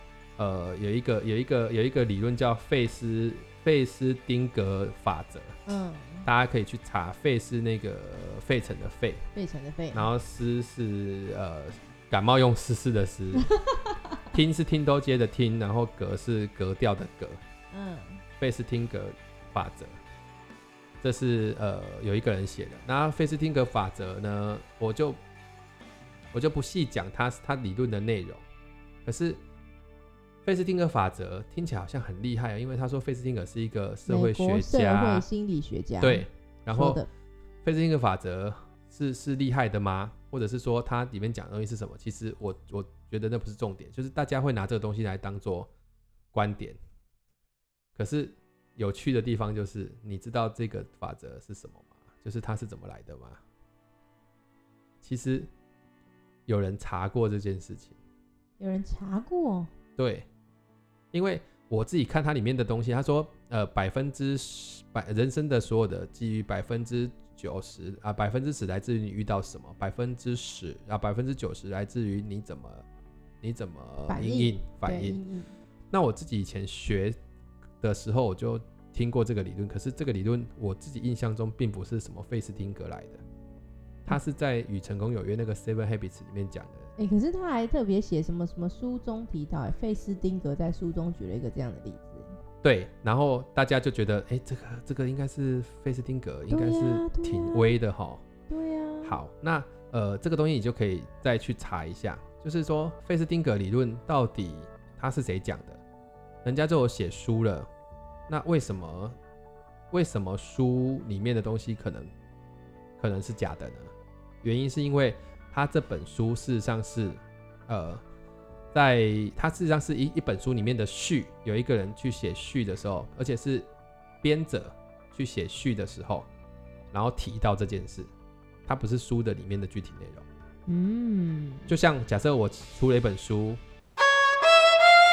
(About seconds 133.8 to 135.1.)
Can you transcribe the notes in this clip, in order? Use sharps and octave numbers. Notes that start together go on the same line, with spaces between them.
C#5
E5
F5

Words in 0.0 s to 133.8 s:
呃，有一个有一个有一个理论叫费斯费斯丁格法则。嗯，大家可以去查费是那个费城的费，费城的费，然后斯是呃感冒用丝丝的丝。听是听都接的听，然后格是格调的格，嗯，费斯汀格法则，这是呃有一个人写的。那费斯汀格法则呢，我就我就不细讲他他理论的内容。可是费斯汀格法则听起来好像很厉害啊，因为他说费斯汀格是一个社会学家、社会心理学家。对，然后费斯汀格法则是是厉害的吗？或者是说它里面讲的东西是什么？其实我我觉得那不是重点，就是大家会拿这个东西来当做观点。可是有趣的地方就是，你知道这个法则是什么吗？就是它是怎么来的吗？其实有人查过这件事情。有人查过？对，因为我自己看它里面的东西，他说，呃，百分之十百人生的所有的基于百分之。九十啊，百分之十来自于你遇到什么，百分之十啊，百分之九十来自于你怎么你怎么反应反应。那我自己以前学的时候，我就听过这个理论，可是这个理论我自己印象中并不是什么费斯汀格来的，他是在《与成功有约》那个 Seven Habits 里面讲的。哎、欸，可是他还特别写什么什么书中提到，费斯汀格在书中举了一个这样的例子。对，然后大家就觉得，哎，这个这个应该是费斯汀格，应该是挺威的哈。对呀。好，那呃，这个东西你就可以再去查一下，就是说费斯汀格理论到底他是谁讲的？人家就有写书了，那为什么为什么书里面的东西可能可能是假的呢？原因是因为他这本书事实上是呃。在他事实上是一一本书里面的序，有一个人去写序的时候，而且是编者去写序的时候，然后提到这件事，它不是书的里面的具体内容。嗯，就像假设我出了一本书，